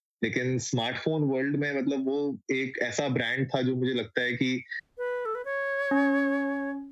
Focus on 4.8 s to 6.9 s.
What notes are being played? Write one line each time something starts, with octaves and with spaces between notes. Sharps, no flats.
B4
A4
B4
C#5
C#4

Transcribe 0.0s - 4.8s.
लेकिन स्मार्टफ़ोन वर्ल्ड में मतलब वो एक ऐसा ब्रांड था जो मुझे लगता है कि